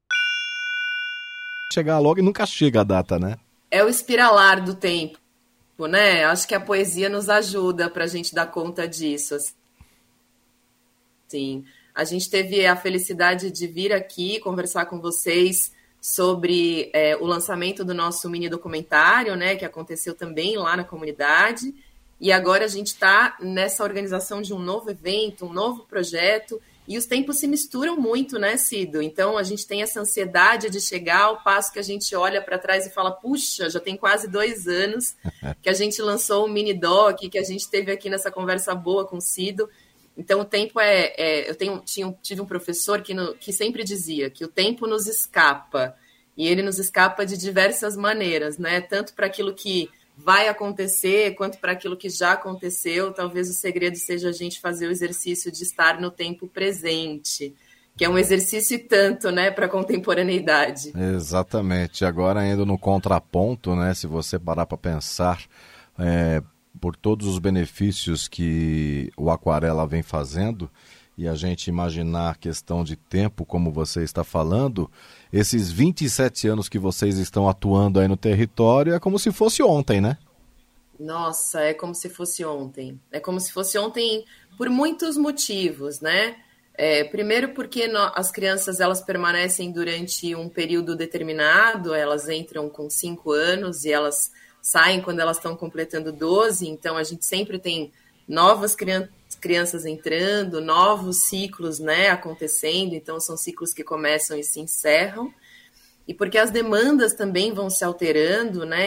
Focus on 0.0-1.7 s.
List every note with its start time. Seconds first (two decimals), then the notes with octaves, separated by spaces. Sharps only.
0.11 F#6 D7 F7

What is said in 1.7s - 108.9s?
chegar logo e nunca chega a data, né? É o espiralar do tempo, né? Acho que a poesia nos ajuda para a gente dar conta disso. Sim, a gente teve a felicidade de vir aqui conversar com vocês sobre é, o lançamento do nosso mini documentário, né, que aconteceu também lá na comunidade. E agora a gente está nessa organização de um novo evento, um novo projeto, e os tempos se misturam muito, né, Cido? Então a gente tem essa ansiedade de chegar ao passo que a gente olha para trás e fala: puxa, já tem quase dois anos que a gente lançou o mini doc, que a gente teve aqui nessa conversa boa com o Cido. Então, o tempo é. é eu tenho, tinha, tive um professor que, no, que sempre dizia que o tempo nos escapa. E ele nos escapa de diversas maneiras, né? Tanto para aquilo que vai acontecer, quanto para aquilo que já aconteceu. Talvez o segredo seja a gente fazer o exercício de estar no tempo presente, que é um exercício e tanto, né, para a contemporaneidade. Exatamente. Agora, indo no contraponto, né, se você parar para pensar, é, por todos os benefícios que o Aquarela vem fazendo e a gente imaginar questão de tempo, como você está falando, esses 27 anos que vocês estão atuando aí no território é como se fosse ontem, né? Nossa, é como se fosse ontem. É como se fosse ontem por muitos motivos, né? É, primeiro porque no, as crianças elas permanecem durante um período determinado, elas entram com 5 anos e elas saem quando elas estão completando 12, então a gente sempre tem novas crianças entrando, novos ciclos né, acontecendo, então são ciclos que começam e se encerram. E porque as demandas também vão se alterando, né?